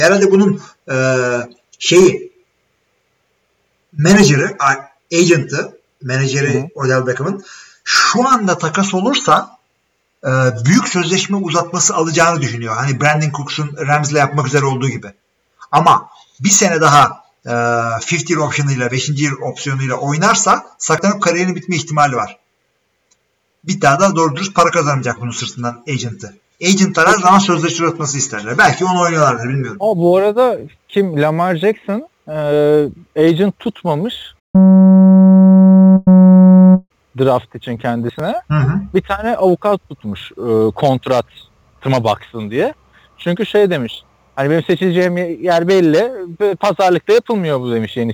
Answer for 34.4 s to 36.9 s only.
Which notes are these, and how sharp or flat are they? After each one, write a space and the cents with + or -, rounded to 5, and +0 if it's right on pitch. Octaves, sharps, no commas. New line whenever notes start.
F#3 +40
F#3 +5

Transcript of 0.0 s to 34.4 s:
Herhalde bunun e, şeyi menajeri, agent'ı, menajeri hı. Odell Beckham'ın şu anda takas olursa e, büyük sözleşme uzatması alacağını düşünüyor. Hani Brandon Cooks'un Rams'le yapmak üzere olduğu gibi. Ama bir sene daha e, 50 year option'ıyla 5. yıl opsiyonuyla oynarsa saklanıp kariyerinin bitme ihtimali var. Bir daha da doğru dürüst para kazanacak bunun sırtından agent'ı. agentlar her zaman sözleşme uzatması isterler. Belki onu oynuyorlardır bilmiyorum. Ama bu arada kim Lamar Jackson e, agent tutmamış